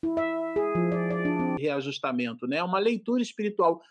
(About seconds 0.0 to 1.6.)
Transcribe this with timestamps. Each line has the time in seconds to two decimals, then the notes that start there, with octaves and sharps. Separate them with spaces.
0.03 E4
0.17 E5
0.56 G#4
0.75 F3
0.92 D5
1.10 D5
1.25 D4
1.39 C4